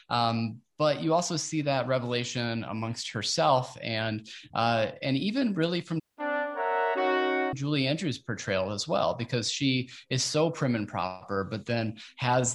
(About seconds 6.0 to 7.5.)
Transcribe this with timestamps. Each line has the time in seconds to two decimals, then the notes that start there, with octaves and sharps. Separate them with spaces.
6.19 C4 D4
6.56 A#4 C#5 E5 F#5 A#5
6.95 C#4 D#4 F#4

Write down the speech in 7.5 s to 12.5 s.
Julie Andrews' portrayal as well, because she is so prim and proper, but then has